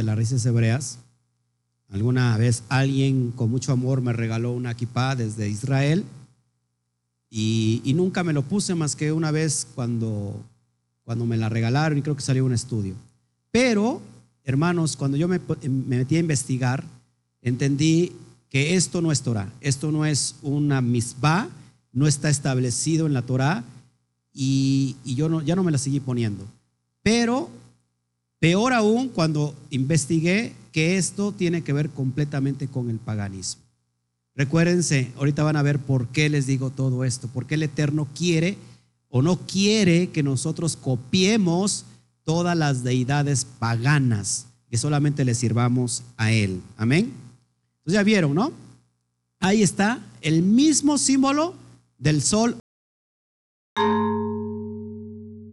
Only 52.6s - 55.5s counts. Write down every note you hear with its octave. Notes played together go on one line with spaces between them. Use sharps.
G2 A3 G#4 A#5 C6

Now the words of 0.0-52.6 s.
de las raíces hebreas, alguna vez alguien con mucho amor me regaló una kippah desde Israel y, nunca me lo puse más que una vez cuando, cuando me la regalaron y creo que salió un estudio. Pero, hermanos, cuando yo me metí a investigar, entendí que esto no es Torah, esto no es una misbah, no está establecido en la Torah y, yo ya no me la seguí poniendo. Pero peor aún cuando investigué que esto tiene que ver completamente con el paganismo. Recuérdense, ahorita van a ver por qué les digo todo esto, porque el Eterno quiere o no quiere que nosotros copiemos todas las deidades paganas, que solamente le sirvamos a Él. Amén. Entonces ya vieron, ¿no? Ahí está el mismo símbolo del sol